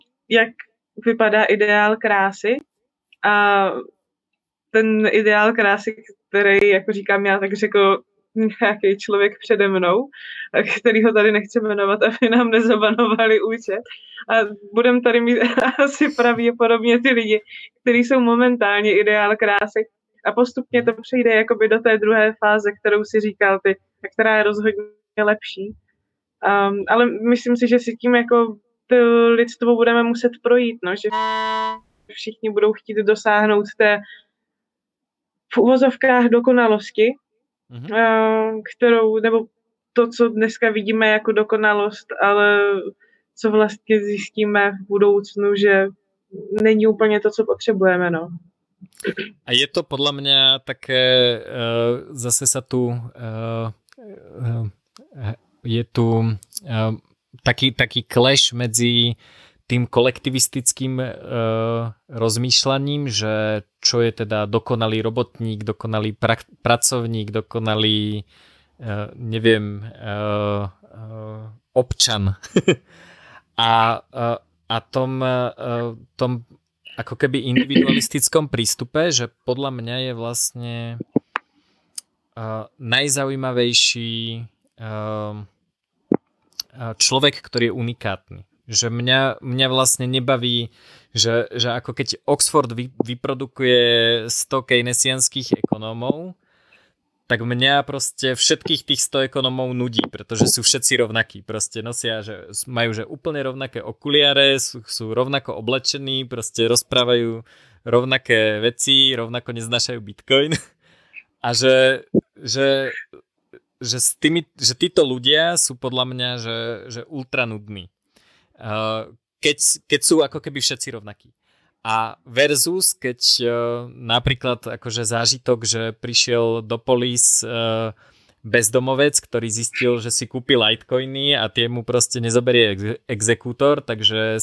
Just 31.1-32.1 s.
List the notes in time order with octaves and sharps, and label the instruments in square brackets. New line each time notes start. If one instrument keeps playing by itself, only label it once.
[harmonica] A3 B5